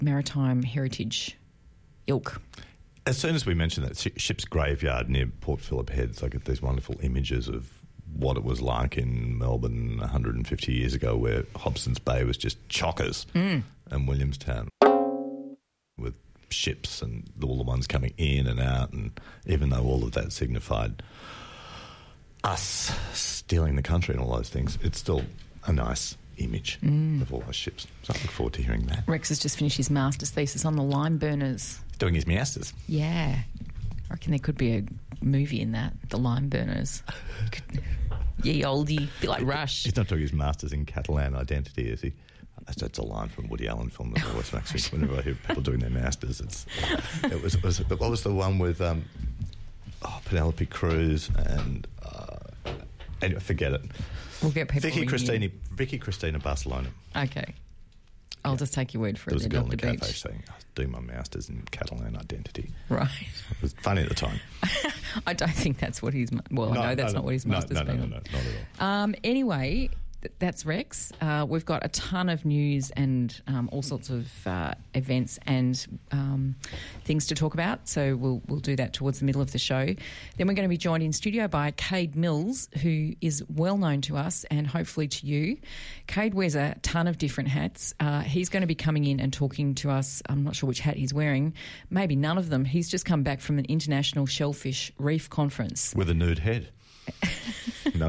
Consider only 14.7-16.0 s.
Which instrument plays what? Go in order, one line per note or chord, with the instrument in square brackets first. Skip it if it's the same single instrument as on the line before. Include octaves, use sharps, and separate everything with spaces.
[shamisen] C#3 C4